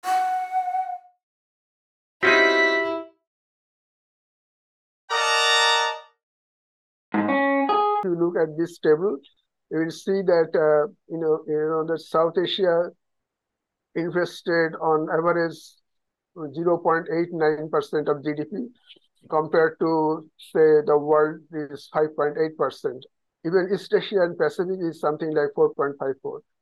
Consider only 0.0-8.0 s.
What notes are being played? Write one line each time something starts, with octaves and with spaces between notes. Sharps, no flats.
F#5
C4 C#4 D#4 E4 F#4 G4 B6
A#4 D5 D#5 F#5 A5 A#5
G#2
C#4
G#4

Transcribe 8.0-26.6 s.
you look at this table, you will see that uh, you know you know that South Asia invested on average 0.89% of GDP compared to say the world is 5.8%. Even East Asia and Pacific is something like 4.54.